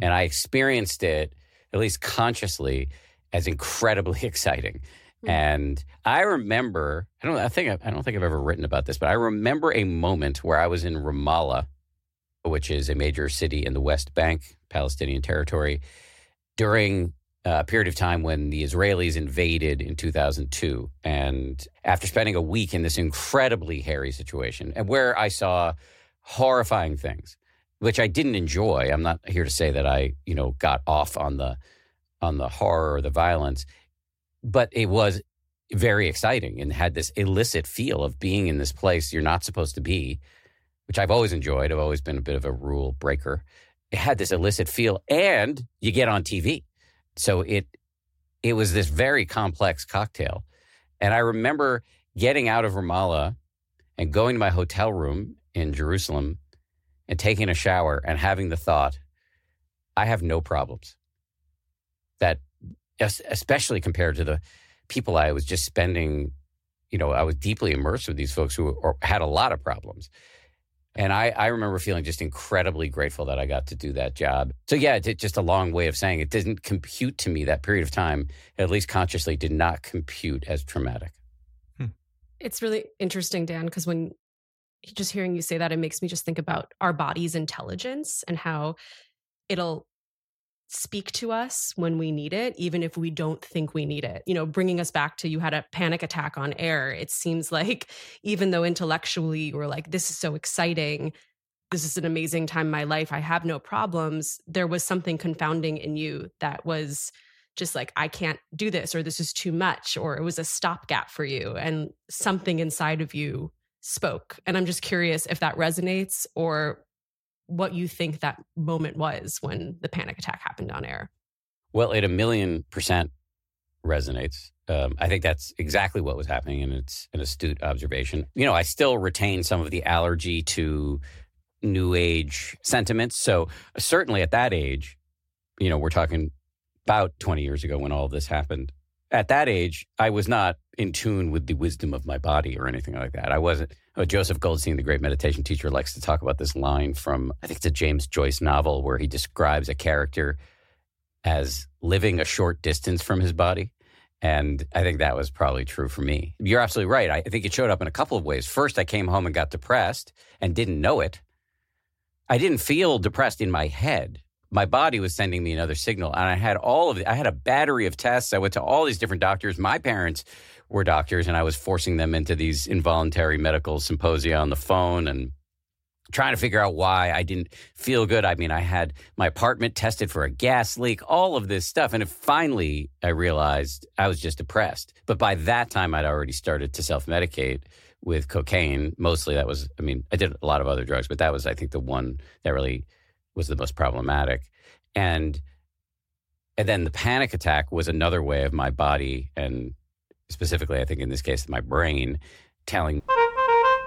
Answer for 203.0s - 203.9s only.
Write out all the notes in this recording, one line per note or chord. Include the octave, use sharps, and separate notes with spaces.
C5
A#4
C5
A#4
C5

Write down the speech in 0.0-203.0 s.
And I experienced it, at least consciously, as incredibly exciting. Mm-hmm. And I remember, I don't I think I don't think I've ever written about this, but I remember a moment where I was in Ramallah, which is a major city in the West Bank, Palestinian territory, during a period of time when the Israelis invaded in 2002. And after spending a week in this incredibly hairy situation, and where I saw horrifying things, which I didn't enjoy. I'm not here to say that I, you know, got off on the on the horror or the violence, but it was very exciting and had this illicit feel of being in this place you're not supposed to be, which I've always enjoyed. I've always been a bit of a rule breaker. It had this illicit feel, and you get on TV, so it it was this very complex cocktail. And I remember getting out of Ramallah and going to my hotel room in Jerusalem and taking a shower and having the thought, I have no problems. That, especially compared to the people I was just spending, you know, I was deeply immersed with these folks who had a lot of problems. And I, I remember feeling just incredibly grateful that I got to do that job. So, yeah, it's just a long way of saying it didn't compute to me that period of time, at least consciously, did not compute as traumatic. Hmm. It's really interesting, Dan, because when just hearing you say that, it makes me just think about our body's intelligence and how it'll speak to us when we need it, even if we don't think we need it. You know, bringing us back to you had a panic attack on air. It seems like even though intellectually we're like, this is so exciting, this is an amazing time in my life, I have no problems, there was something confounding in you that was just like, I can't do this, or this is too much, or it was a stopgap for you. And something inside of you spoke. And I'm just curious if that resonates or what you think that moment was when the panic attack happened on air. Well, it a million percent resonates. Um, I think that's exactly what was happening, and it's an astute observation. You know, I still retain some of the allergy to new age sentiments. So, certainly at that age, you know, we're talking about 20 years ago when all this happened at that age, I was not in tune with the wisdom of my body or anything like that. I wasn't. Oh, Joseph Goldstein, the great meditation teacher, likes to talk about this line from, I think it's a James Joyce novel where he describes a character as living a short distance from his body. And I think that was probably true for me. You're absolutely right. I think it showed up in a couple of ways. First, I came home and got depressed and didn't know it. I didn't feel depressed in my head my body was sending me another signal and i had all of it i had a battery of tests. I went to all these different doctors. My parents were doctors and i was forcing them into these involuntary medical symposia on the phone and trying to figure out why i didn't feel good. I mean i had my apartment tested for a gas leak all of this stuff and finally i realized i was just depressed. But by that time i'd already started to self-medicate with cocaine. Mostly that was i mean i did a lot of other drugs but that was i think the one that really was the most problematic. And and then the panic attack was another way of my body and specifically I think in this case my brain telling